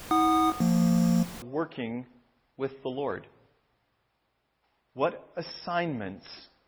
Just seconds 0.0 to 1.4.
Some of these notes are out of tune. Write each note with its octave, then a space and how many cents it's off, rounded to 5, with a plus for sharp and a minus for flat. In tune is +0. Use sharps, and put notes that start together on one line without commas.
E4 -45 F#5 +0 D#6 -20
F3 +0 A#3 -25